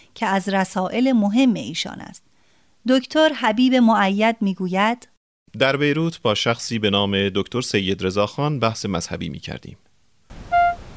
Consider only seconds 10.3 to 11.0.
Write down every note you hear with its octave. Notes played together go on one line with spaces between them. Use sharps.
F5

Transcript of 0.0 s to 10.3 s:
که از رسائل مهم ایشان است. دکتر حبیب معید می‌گوید در بیروت با شخصی به نام دکتر سید رضاخان بحث مذهبی می کردیم.